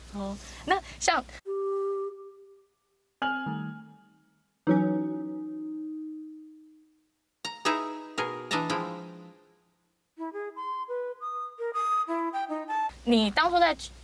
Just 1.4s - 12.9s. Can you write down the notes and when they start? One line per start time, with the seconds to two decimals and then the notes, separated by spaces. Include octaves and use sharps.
1.46 G4
3.22 C4 G#5 F6 F#7
3.46 D#3 G3 A3
4.67 E3 F#3 C#4 D#4
7.45 A#5
7.65 D#4 E4 G#4 B4 E5 A#5
8.18 B2 G#4 A#4
8.51 E3 D4 D#5 E5 A5 A#5
8.70 F3 G#3 E4 G5
10.18 E4
10.33 G#4
10.56 C6
10.88 B4
11.21 D#6
11.59 A#4
11.74 D#6
12.08 E4
12.33 G5
12.49 D#4
12.68 A5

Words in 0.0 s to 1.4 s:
哦，那像